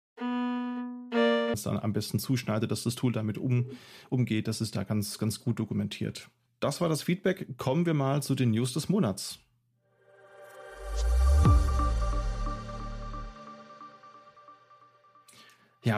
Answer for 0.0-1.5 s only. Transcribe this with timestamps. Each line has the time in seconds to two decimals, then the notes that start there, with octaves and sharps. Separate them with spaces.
0.18 B3
1.11 A#3 D5